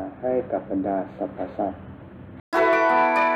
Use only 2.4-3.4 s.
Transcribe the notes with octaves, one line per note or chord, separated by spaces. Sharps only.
E4 F#4 A4 B4
D6
B3
D5